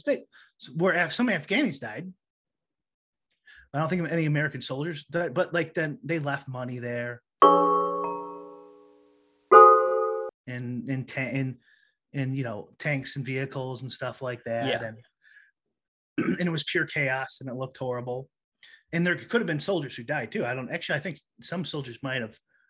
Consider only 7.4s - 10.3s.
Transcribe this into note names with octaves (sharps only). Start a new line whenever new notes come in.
D4 G#4 B4 C#5 C#6
A#5
F#4 A4 C5 G#5 D#6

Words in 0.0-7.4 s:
They where Af- some afghanis died. I don't think any american soldiers died but like then they left money there